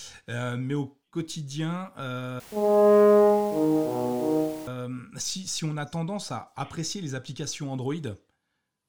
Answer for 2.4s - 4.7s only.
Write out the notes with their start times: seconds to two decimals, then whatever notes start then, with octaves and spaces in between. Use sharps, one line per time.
2.54 G#3
3.51 D#3
3.84 B2
4.17 D#3